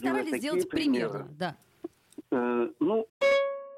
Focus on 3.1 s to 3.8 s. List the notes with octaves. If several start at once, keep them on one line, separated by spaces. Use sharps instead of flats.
C#5